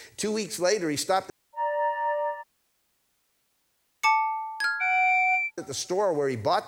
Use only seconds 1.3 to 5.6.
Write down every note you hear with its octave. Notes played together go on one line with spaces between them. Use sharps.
D5 A#5
A5 D6 C#7
F6 G#6
F#5 D7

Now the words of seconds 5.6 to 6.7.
at the store where he bought